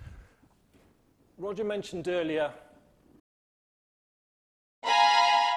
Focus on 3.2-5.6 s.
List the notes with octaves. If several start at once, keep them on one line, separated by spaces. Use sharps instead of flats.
F5 G#5 A#5 B5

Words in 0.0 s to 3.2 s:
Roger mentioned earlier